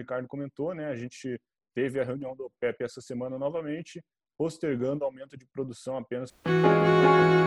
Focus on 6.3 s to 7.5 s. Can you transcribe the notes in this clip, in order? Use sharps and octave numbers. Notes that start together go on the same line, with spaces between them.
E3 F#4
G#3 C#4 F4 G#4
E3 F#4
G#3 C#4 F4 G#4
E3